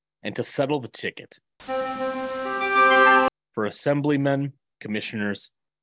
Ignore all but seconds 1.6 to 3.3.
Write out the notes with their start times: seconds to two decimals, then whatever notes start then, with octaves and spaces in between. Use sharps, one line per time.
1.68 C4
1.84 C4
1.99 C4
2.14 C4
2.29 C4
2.45 G4
2.60 G4 D6
2.75 C4 D6
2.90 G4 C6
3.06 C4 A5